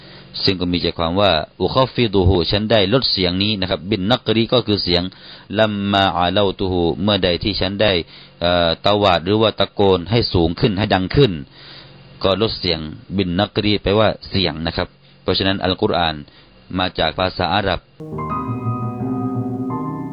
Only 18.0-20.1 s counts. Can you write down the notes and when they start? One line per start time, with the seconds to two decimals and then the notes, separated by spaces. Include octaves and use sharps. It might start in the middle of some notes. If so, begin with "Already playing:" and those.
Already playing: D#3
18.12 D#2
18.18 C6
18.30 C2 B5 D#6
18.47 B2
18.65 B2
18.82 B2
19.00 C2
19.17 C2
19.35 B2
19.53 C2
19.70 D#3 A5 C6
19.88 F#2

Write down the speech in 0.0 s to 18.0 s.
ซึ่งก็มีใจความว่าอุคอฟิดูหูฉันได้ลดเสียงนี้นะครับ บินนักรีก็คือเสียงลัมมาอาเลาตูหูเมื่อใดที่ฉันได้ตาวาดหรือว่าตะโกนให้สูงขึ้นให้ดังขึ้นก็ลดเสียงบินนักรีแปลว่าเสียงนะครับเพราะฉะนั้นอัลกุรอานมาจากภาษาอาหรับ